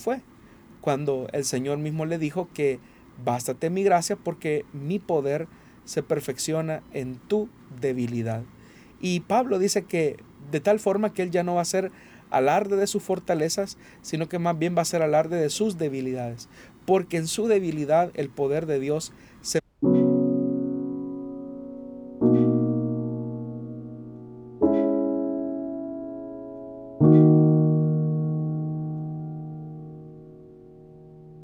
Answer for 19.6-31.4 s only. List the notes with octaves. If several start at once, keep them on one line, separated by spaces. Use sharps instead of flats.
C#3 F#3 B3
B2 A#3 D#4 F#4
G#3 C#4 E4
D#3 A#3 D#4 F#4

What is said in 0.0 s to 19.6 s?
fue. Cuando el Señor mismo le dijo que bástate mi gracia porque mi poder se perfecciona en tu debilidad. Y Pablo dice que de tal forma que él ya no va a ser alarde de sus fortalezas, sino que más bien va a ser alarde de sus debilidades, porque en su debilidad el poder de Dios se